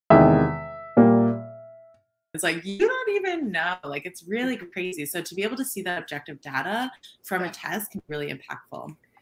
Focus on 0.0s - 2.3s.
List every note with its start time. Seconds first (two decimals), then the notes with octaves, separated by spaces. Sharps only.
0.10 E2 C3 D#3 G#3 E5
0.97 A#2 G3 A#3